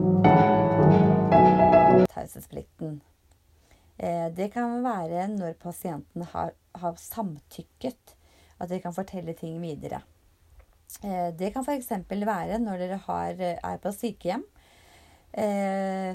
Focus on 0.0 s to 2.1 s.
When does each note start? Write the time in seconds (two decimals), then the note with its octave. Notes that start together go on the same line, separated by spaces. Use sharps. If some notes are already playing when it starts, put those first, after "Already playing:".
Already playing: A1 G#2 F#3
0.24 A1 A2 G#3 C#4 E4 F#5 A5
0.78 G#1 F#2 D#3 G#3
1.32 B1 B2 A3 E5 G#5
1.59 E5 G#5
1.72 E5 G#5
1.88 B2 F#3 C#4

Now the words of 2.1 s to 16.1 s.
taushetsplikten. Eh, det kan være når pasienten har, har samtykket, at dere kan fortelle ting videre. Eh, det kan f.eks. være når dere har, er på sykehjem. Eh,